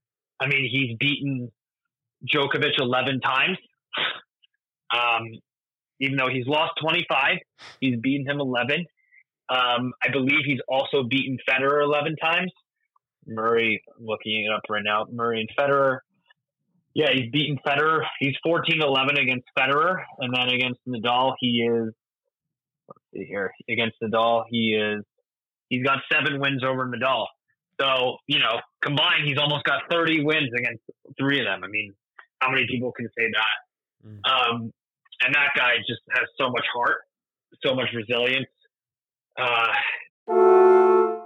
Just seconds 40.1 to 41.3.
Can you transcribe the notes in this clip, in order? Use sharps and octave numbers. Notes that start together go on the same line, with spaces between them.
A3 F4 F#4 A4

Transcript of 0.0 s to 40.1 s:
I mean, he's beaten Djokovic 11 times. Um, even though he's lost 25, he's beaten him 11. Um, I believe he's also beaten Federer 11 times. Murray, looking it up right now, Murray and Federer yeah, he's beaten Federer. He's 14 11 against Federer. And then against Nadal, he is, let's see here, against Nadal, he is, he's got seven wins over Nadal. So, you know, combined, he's almost got 30 wins against three of them. I mean, how many people can say that? Mm. Um, and that guy just has so much heart, so much resilience, uh,